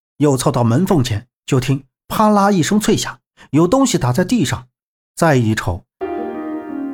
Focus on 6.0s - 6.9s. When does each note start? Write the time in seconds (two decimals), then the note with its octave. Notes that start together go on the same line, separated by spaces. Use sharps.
6.01 D#4 F4 G4
6.18 A#3
6.34 D#4
6.51 D#4
6.69 C#4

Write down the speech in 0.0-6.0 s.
又凑到门缝前，就听啪啦一声脆响，有东西打在地上。再一瞅，